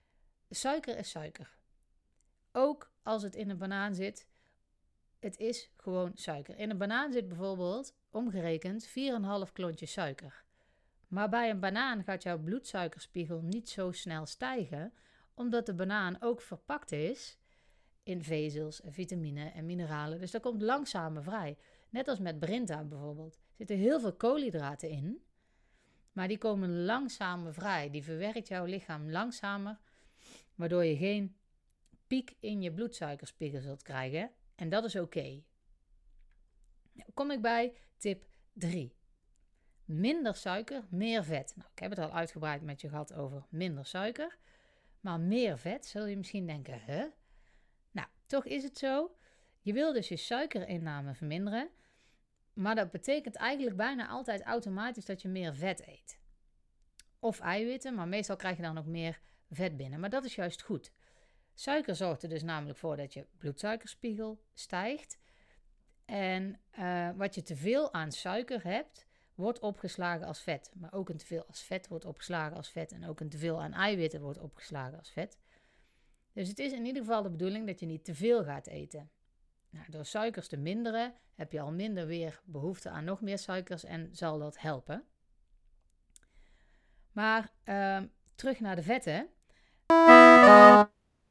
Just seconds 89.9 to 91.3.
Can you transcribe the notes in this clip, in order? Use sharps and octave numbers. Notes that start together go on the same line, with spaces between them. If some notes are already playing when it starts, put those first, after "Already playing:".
Already playing: E4
B3 E5
D5
G#3 D#5